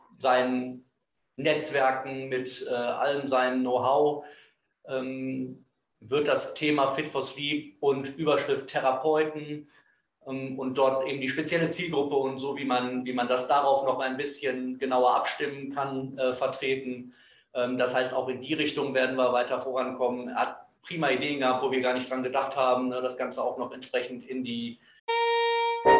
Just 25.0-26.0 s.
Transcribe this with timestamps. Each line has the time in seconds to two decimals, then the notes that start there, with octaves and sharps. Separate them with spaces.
25.09 A#4
25.85 C2 D3 A#5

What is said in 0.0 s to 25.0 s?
seinen Netzwerken, mit äh, allem seinem Know-how ähm, wird das Thema Fit for Sleep und Überschrift Therapeuten ähm, und dort eben die spezielle Zielgruppe und so, wie man, wie man das darauf noch ein bisschen genauer abstimmen kann, äh, vertreten. Ähm, das heißt, auch in die Richtung werden wir weiter vorankommen. Er hat prima Ideen gehabt, wo wir gar nicht dran gedacht haben, ne, das Ganze auch noch entsprechend in die